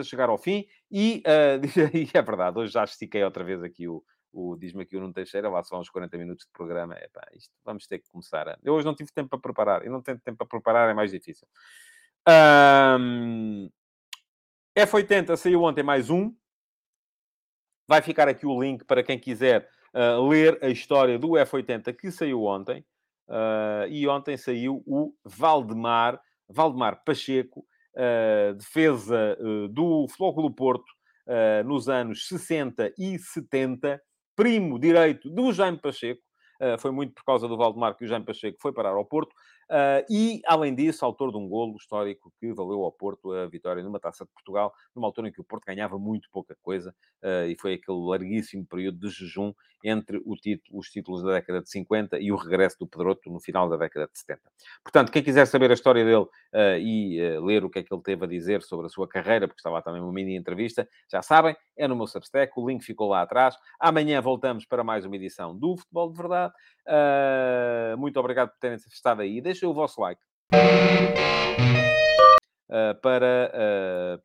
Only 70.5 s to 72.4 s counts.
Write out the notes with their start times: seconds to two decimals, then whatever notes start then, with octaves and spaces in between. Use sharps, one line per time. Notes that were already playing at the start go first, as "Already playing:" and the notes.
70.53 F3 F#3 A#4 D5 F#5
71.16 F#4 C5
71.58 B2
71.75 D#5
72.19 C5 D6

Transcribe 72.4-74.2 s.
Uh, para, uh,